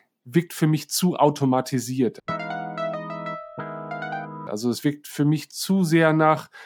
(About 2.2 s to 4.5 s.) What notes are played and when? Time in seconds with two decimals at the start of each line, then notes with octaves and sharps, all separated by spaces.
2.28 E3 G#3 B3 D#4 E5
2.39 F5
2.50 F#5
2.78 E5
2.93 D#5
3.10 E5
3.26 E5
3.59 D#3 G#3 B3 E4
3.91 F5
4.02 F#5
4.12 G5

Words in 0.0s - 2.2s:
wirkt für mich zu automatisiert.